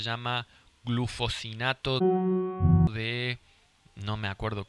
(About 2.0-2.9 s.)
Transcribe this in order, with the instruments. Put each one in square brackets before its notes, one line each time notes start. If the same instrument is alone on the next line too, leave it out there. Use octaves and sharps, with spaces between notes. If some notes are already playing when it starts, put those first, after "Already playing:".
Already playing: [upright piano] F#3
[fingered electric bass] F#1 E2 E3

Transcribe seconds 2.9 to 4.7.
de no me acuerdo